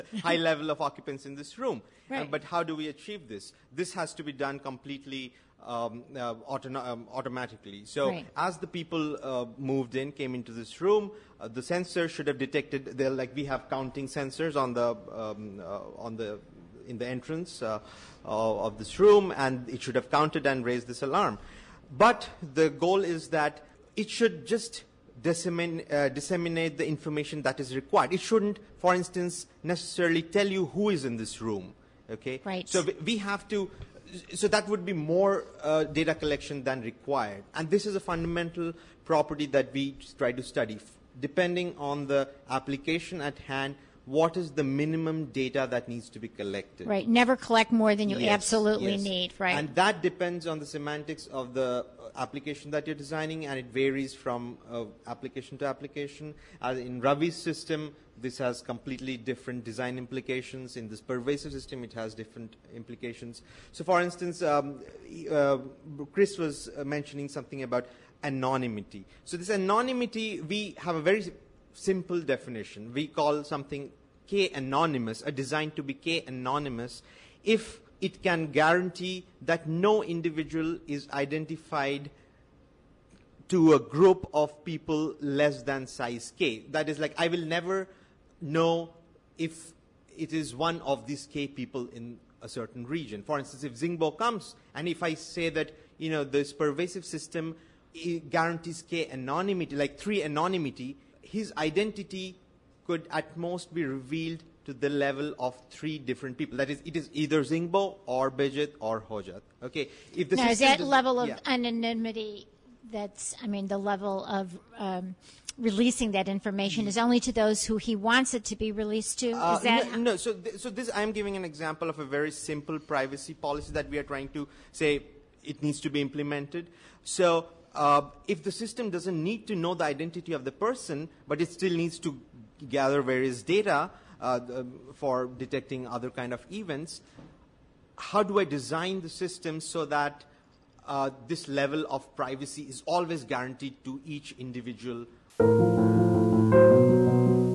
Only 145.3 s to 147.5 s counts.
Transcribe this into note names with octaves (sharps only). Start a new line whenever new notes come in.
A2 A#4
F3
A2
F3
A2
A2
F#3 C5
B2
F#3
B2
F#3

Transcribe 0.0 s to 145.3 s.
high level of occupants in this room. Right. Uh, but how do we achieve this? This has to be done completely um, uh, um, automatically. So Right. as the people uh, moved in, came into this room, uh, the sensor should have detected. They're like we have counting sensors on the um, uh, on the in the entrance uh, uh, of this room, and it should have counted and raised this alarm. But the goal is that it should just dissemin- uh, disseminate the information that is required. It shouldn't, for instance, necessarily tell you who is in this room. Okay. Right. So we, we have to. So that would be more uh, data collection than required, and this is a fundamental property that we try to study. Depending on the application at hand, what is the minimum data that needs to be collected? Right. Never collect more than you Yes, absolutely yes. need. Right. And that depends on the semantics of the uh, application that you're designing, and it varies from uh, application to application. As in Ravi's system, this has completely different design implications. In this pervasive system, it has different implications. So, for instance, um, uh, Chris was uh, mentioning something about anonymity. So, this anonymity, we have a very simple definition. We call something K anonymous, a design to be K anonymous, if it can guarantee that no individual is identified to a group of people less than size K. That is like, I will never know if it is one of these K people in a certain region. For instance, if Xingbo comes, and if I say that, you know, this pervasive system guarantees K anonymity, like three anonymity, his identity could at most be revealed to the level of three different people. That is, it is either Xingbo or Bijit or Hojjat. Okay. If the now, is that does- level of yeah. anonymity? That's, I mean, the level of um, releasing that information is only to those who he wants it to be released to. Uh, that no, no, so th- so this I am giving an example of a very simple privacy policy that we are trying to say it needs to be implemented. So uh, if the system doesn't need to know the identity of the person, but it still needs to gather various data uh, for detecting other kind of events, how do I design the system so that uh, this level of privacy is always guaranteed to each individual